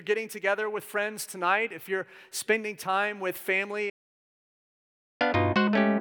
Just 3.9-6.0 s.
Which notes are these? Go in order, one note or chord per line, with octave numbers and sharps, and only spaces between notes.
B3 D4 F5
G2 B2 D#4 F4
G#3 F#4 C5 F#5
A3 C#4 G4